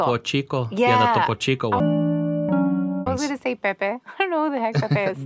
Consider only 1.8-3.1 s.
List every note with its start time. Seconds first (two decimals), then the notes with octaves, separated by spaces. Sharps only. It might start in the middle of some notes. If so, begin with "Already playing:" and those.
Already playing: E3 A3 D4 D5
2.49 F#3 C#4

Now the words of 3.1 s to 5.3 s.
I was going to say Pepe. I don't know who the heck Pepe is.